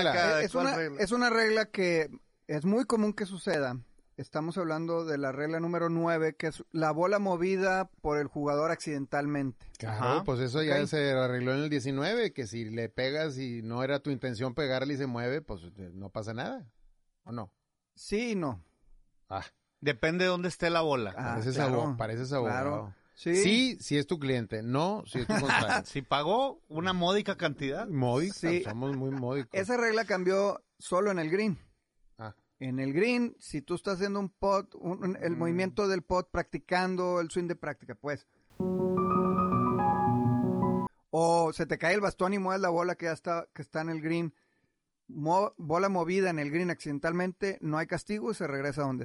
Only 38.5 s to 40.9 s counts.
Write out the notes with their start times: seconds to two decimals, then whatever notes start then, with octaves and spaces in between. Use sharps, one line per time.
38.60 F#3
38.79 F#3
38.97 F#3 D6
39.10 F#3 D#6
39.25 D6
39.33 F#3
39.38 D#6
39.52 B2 D6
39.66 F#3 B5
39.79 G#5
39.88 F#3
39.93 G#5
40.07 B2
40.25 B2
40.43 F#3
40.62 F#3 B5